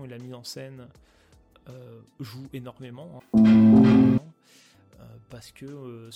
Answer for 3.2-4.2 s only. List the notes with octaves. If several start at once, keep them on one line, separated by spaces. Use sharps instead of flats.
A2
A2
C3
C3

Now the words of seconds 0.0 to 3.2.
et la mise en scène jouent énormément,